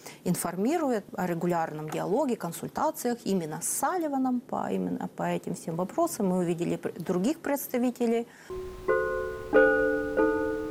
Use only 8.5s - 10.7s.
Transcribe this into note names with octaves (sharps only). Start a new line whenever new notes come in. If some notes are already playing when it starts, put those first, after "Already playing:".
Already playing: F#4
F#4 A4 C5
D4 A4 C5
D#4 A4 C5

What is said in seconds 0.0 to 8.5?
информирует о регулярном диалоге, консультациях именно с Салливаном по, именно по этим всем вопросам. Мы увидели других представителей